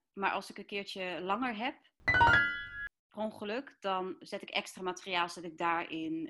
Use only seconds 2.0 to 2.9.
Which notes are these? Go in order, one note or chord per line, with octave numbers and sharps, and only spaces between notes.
B6
F#6
A#5
F6
G#6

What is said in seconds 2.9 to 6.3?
ongeluk, dan zet ik extra materiaal zet ik daarin.